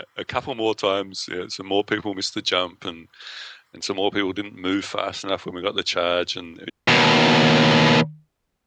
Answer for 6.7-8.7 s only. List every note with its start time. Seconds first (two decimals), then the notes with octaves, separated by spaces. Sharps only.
6.88 D#2 B2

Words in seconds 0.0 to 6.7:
a couple more times, some more people missed the jump, and and some more people didn't move fast enough when we got the charge, and it